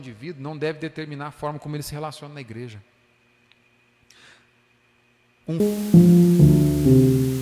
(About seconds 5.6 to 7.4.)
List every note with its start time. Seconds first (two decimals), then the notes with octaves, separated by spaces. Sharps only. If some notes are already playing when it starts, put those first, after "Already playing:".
Already playing: G#3
5.94 F3
6.39 D2
6.85 C3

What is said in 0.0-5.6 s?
indivíduo não deve determinar a forma como ele se relaciona na igreja. Um